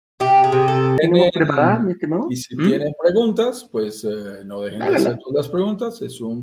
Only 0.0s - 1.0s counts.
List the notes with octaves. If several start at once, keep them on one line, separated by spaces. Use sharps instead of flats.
C3 G4
G#4
C3
A4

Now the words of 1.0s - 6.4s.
tenemos preparada, mi estimado. Y si ¿Mm? tienen preguntas, pues eh, no dejen de hacer todas las preguntas, es un